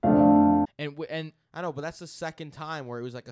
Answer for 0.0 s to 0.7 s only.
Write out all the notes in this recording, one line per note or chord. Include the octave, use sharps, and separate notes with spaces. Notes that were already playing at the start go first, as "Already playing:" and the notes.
F2 D3 A3 D4 F5